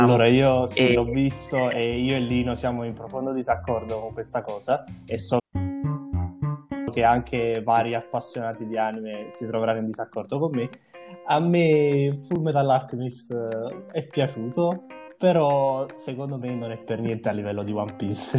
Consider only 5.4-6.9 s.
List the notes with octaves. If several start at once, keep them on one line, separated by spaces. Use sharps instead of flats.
F#2 C#4
D3
F2
D3
C#4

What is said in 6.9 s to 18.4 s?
che anche vari appassionati di anime si troveranno in disaccordo con me a me Full Metal Alchemist è piaciuto però secondo me non è per niente a livello di One Piece.